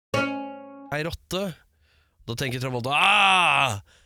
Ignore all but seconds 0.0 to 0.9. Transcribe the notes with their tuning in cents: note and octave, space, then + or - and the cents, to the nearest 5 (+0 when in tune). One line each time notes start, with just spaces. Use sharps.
C#4 +0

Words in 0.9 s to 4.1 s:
ei rotte. Da tenker Travolta ah!